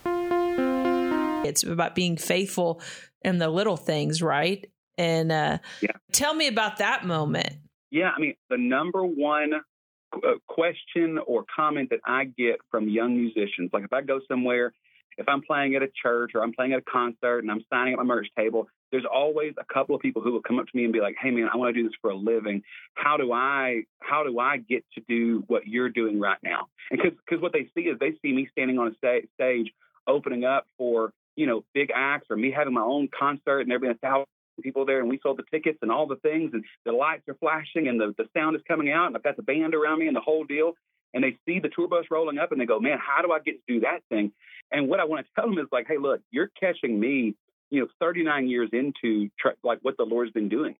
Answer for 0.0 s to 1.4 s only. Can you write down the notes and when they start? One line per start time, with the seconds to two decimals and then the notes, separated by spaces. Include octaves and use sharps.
0.06 F4
0.31 F4
0.58 C4
0.85 F4
1.11 D#4